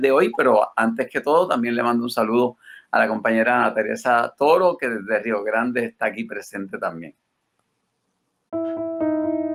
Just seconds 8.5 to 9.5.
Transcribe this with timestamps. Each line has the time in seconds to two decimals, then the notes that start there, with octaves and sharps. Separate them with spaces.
8.53 E4
8.77 E4
9.01 D#4
9.24 E4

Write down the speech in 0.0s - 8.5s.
de hoy, pero antes que todo también le mando un saludo a la compañera Ana Teresa Toro, que desde Río Grande está aquí presente también.